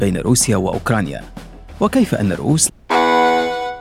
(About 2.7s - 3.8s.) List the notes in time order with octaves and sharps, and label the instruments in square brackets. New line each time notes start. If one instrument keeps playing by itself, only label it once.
[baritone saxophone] E2 [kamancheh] B4 F#5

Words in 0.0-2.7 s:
بين روسيا وأوكرانيا. وكيف أن الروس